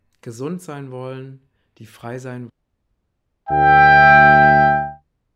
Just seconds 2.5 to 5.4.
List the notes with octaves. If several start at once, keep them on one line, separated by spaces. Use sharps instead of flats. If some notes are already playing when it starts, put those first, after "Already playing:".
D2 E5 G5